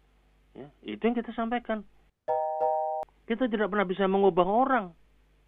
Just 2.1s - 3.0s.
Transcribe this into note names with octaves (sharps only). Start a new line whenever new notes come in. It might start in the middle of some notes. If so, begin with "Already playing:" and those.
B4 D#5 G5 A#5
B4 D#5 G5 A#5